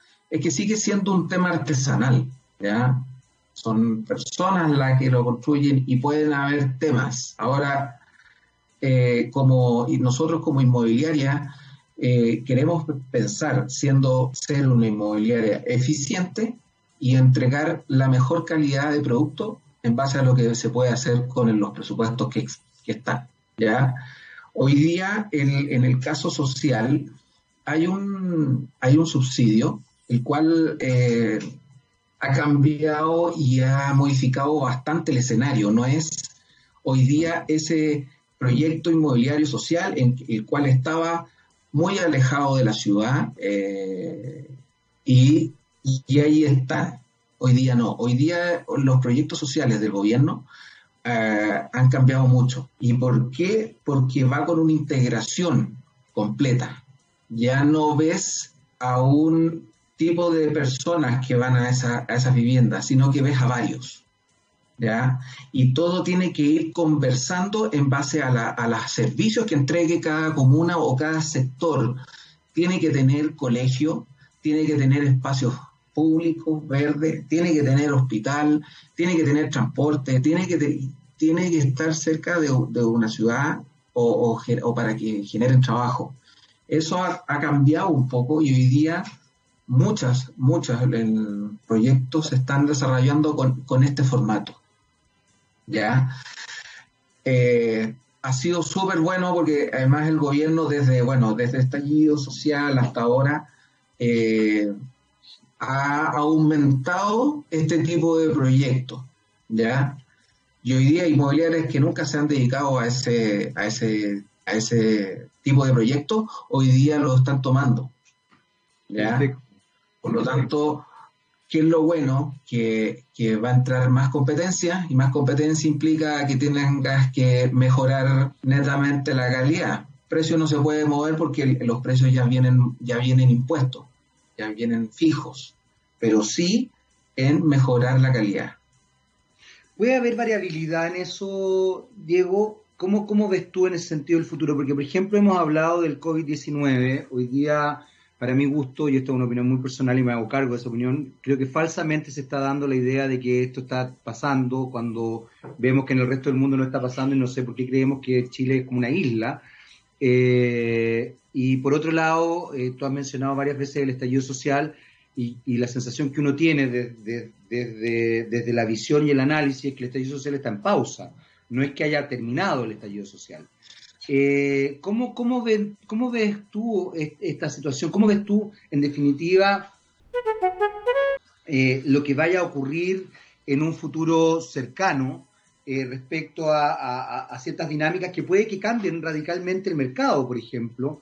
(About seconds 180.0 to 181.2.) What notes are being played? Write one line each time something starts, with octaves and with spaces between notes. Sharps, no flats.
B4
A4
F#4
G#4
B4
C#5